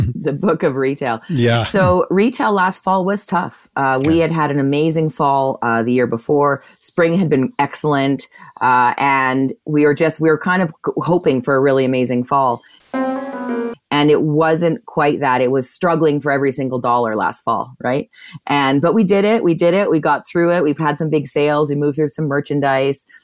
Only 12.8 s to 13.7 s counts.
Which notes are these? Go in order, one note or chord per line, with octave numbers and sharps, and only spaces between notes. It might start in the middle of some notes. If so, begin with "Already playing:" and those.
C4
C#4
B3
A#3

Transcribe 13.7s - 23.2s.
And it wasn't quite that. It was struggling for every single dollar last fall, right? And but we did it. We did it. We got through it. We've had some big sales. We moved through some merchandise.